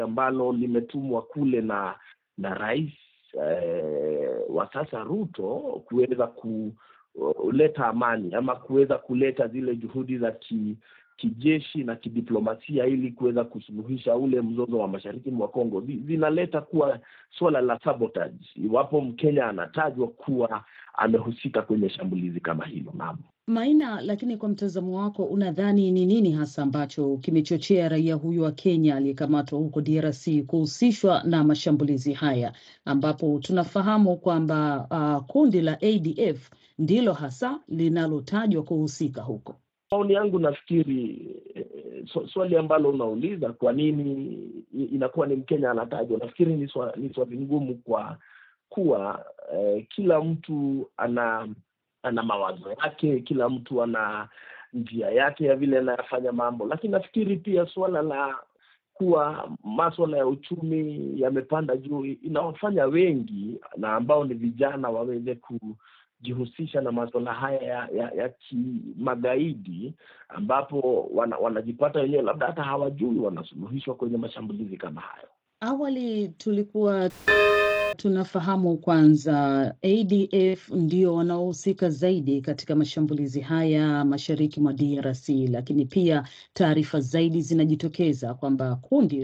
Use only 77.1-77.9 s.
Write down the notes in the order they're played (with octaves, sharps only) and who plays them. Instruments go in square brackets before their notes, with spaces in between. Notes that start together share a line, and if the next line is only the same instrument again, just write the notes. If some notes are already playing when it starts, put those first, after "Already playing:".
[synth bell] G#4 [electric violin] C5 D#5 [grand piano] A6